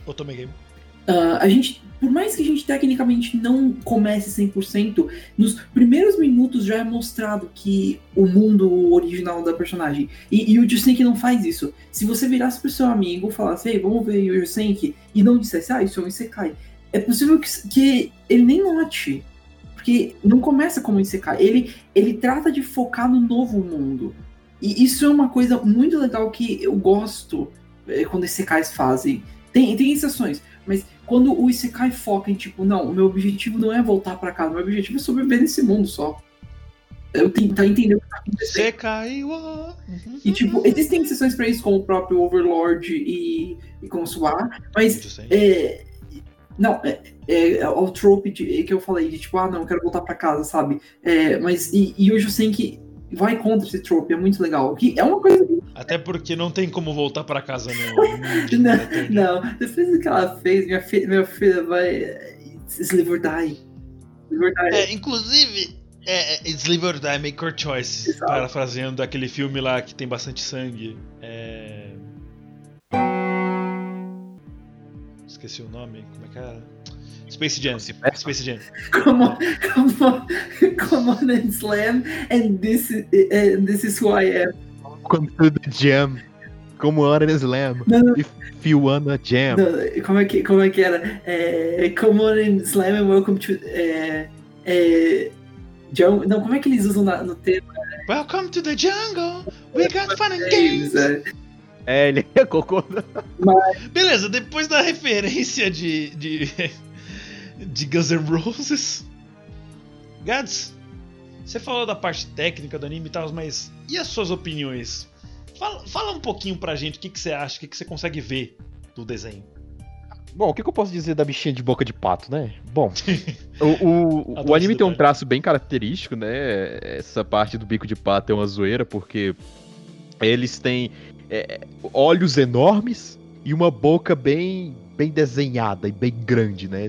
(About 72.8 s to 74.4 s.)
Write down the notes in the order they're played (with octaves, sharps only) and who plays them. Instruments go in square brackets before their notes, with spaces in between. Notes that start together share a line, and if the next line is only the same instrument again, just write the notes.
[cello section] F#3 [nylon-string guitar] B3 G5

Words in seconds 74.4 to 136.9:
Esqueci o nome, como é que era? Space Jam. Space Jam. Come on, come on, come on and slam, and this, is- and this is who I am. Welcome to the jam. Como no slam. Não, If you wanna jam. não, como, é que, como é que era? É, come on and slam and welcome to. É, é, John, não, como é que eles usam na- no tema? Welcome to the jungle! We got fun and games! É, É, ele é cocô. Beleza, depois da referência de. de. de Guns N' Roses. Gads, você falou da parte técnica do anime e tal, mas e as suas opiniões? Fala, fala um pouquinho pra gente o que, que você acha, o que, que você consegue ver do desenho. Bom, o que, que eu posso dizer da bichinha de boca de pato, né? Bom, o, o, o anime tem um detalhe. traço bem característico, né? Essa parte do bico de pato é uma zoeira, porque eles têm é, olhos enormes e uma boca bem bem desenhada e bem grande, né?